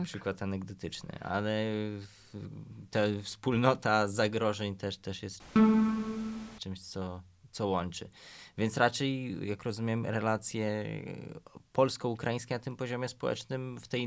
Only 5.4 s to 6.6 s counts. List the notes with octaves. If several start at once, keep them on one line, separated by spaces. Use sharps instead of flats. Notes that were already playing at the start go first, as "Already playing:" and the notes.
A3